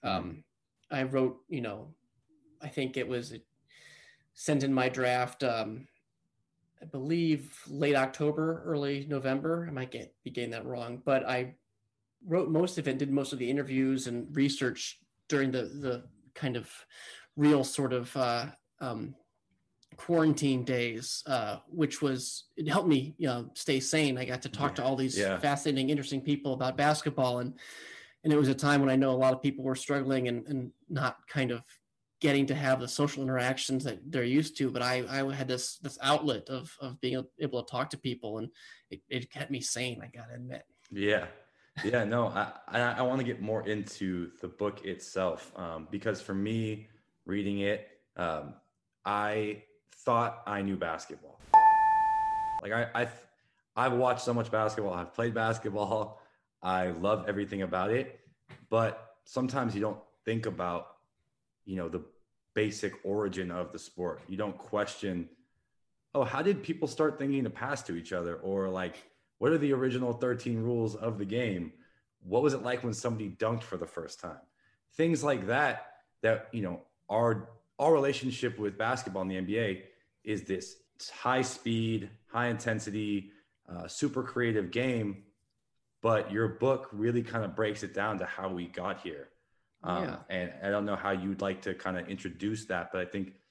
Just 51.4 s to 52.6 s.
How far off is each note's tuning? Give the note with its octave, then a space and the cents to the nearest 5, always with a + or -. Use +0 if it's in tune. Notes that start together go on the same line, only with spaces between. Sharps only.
A5 -5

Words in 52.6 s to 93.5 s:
Like I, I've, I've watched so much basketball. I've played basketball. I love everything about it. But sometimes you don't think about, you know, the basic origin of the sport. You don't question, oh, how did people start thinking to pass to each other? Or like, what are the original 13 rules of the game? What was it like when somebody dunked for the first time? Things like that, that, you know, our, our relationship with basketball in the NBA is this high speed, high intensity, uh, super creative game. But your book really kind of breaks it down to how we got here. Um, yeah. And I don't know how you'd like to kind of introduce that, but I think